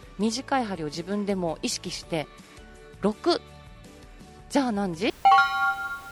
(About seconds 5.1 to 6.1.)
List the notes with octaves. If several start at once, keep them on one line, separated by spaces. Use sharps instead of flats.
G5
C#6
F6